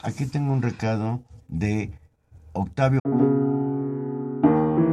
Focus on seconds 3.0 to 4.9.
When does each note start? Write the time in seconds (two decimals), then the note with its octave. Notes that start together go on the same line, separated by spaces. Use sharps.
3.05 C#3
3.12 B2
3.19 C#3
4.43 D#2 D#3
4.77 E3